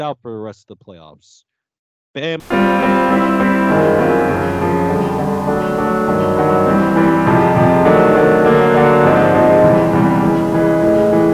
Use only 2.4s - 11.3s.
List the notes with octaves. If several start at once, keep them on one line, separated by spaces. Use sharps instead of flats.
G3 C4 F4
G3 C4 F4
G3 C4 E4
G3 C4 E4
F#2 D#3 G#3 C4 F4
F#2 D#3 G#3 C4 F4
F#2 C#3 F3
F#2 C#3 F3
F2 D3 G3
F2 D3 G3
F#3 A3 D4
F#3 A3 D4
G2 D#3 F#3
G2 D#3 F#3
E3 G3 C4
E3 G3 C4
F2 C3 F3 G#3
F2 C3 F3 G#3
D#3 F#3 A3 D4
D#3 F#3 A3 D4
D3 F#3 A#3 D4
D3 F#3 A#3 D4
G#2 F3 G#3 C4 D#4
G#2 F3 G#3 C4 D#4
E2 C3 E3 G3
E2 C3 E3 G3
C#3 E3 G#3
C#3 E3 G#3
A2 E3 G#3
A2 E3 G#3